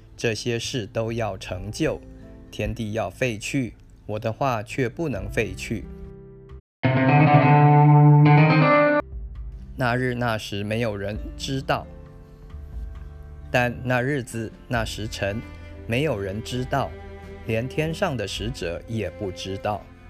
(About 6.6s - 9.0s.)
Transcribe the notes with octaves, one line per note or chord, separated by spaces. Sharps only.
C3
C3
D3
D#3
D3
C3
D3
D3
D#3
C4
D4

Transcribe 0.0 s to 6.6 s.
这些事都要成就。天地要废去，我的话却不能废去。